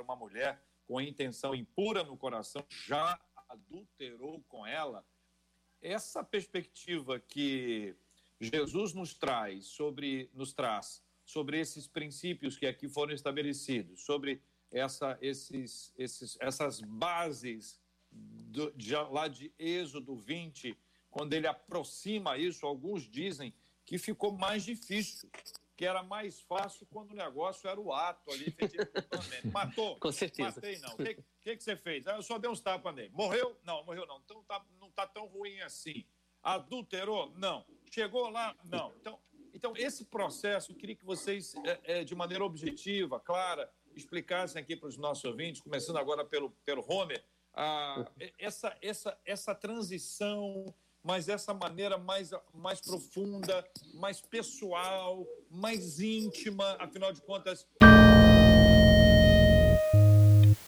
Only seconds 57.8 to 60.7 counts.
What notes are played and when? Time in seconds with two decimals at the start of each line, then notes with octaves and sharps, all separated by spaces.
57.82 E1 A#1 A3 D#5 D6 G6
59.93 G#2